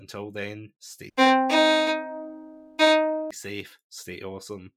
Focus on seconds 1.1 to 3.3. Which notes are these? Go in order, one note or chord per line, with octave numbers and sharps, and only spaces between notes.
C4
D#4
D#4